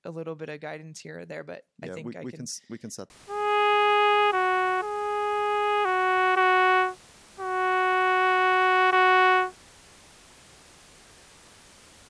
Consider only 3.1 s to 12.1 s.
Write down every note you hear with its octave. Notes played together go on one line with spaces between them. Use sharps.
G#4
F#4
G#4
F#4
F#4
F#4
F#4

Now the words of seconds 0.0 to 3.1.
a little bit of guidance here or there, but I think we, I we can, can we can set